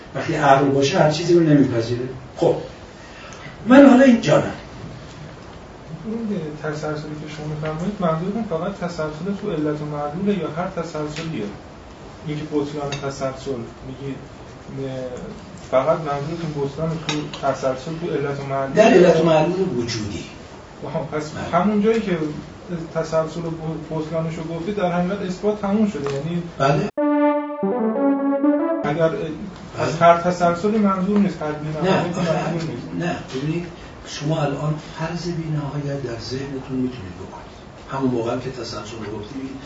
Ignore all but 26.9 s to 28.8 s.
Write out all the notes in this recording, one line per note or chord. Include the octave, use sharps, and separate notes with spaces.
D4
G3
B3
A3
C#4
C#4
D4
E4